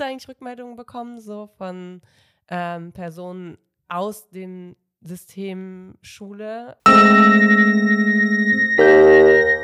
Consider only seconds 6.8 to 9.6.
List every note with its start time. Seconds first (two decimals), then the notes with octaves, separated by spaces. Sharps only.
6.86 G#3 A3 C4 E6 A#6
8.78 D#2 G6 B6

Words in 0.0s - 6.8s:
eigentlich Rückmeldungen bekommen, so von ähm, Personen aus dem System Schule,